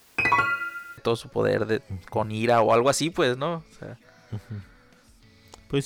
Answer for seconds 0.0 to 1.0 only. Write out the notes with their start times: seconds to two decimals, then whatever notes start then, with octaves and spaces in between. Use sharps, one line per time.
0.18 D#7
0.25 B6
0.32 C#6
0.38 F6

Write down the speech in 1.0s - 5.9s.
todo su poder de, con ira o algo así, pues, ¿no? Pues